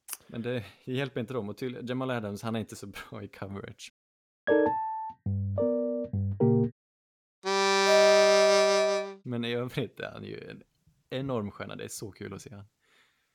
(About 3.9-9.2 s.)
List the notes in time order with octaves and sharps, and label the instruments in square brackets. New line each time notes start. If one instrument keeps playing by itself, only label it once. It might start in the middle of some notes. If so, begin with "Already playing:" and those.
[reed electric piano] D#4 A4 A#4 D5 G#6
A5
G2
B3 A#4 D5
G2
A#2 C#3 A#3 G4 A#4
[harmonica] G3
[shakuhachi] D#5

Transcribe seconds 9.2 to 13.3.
Men i övrigt är han ju en enorm stjärna. Det är så kul att se han.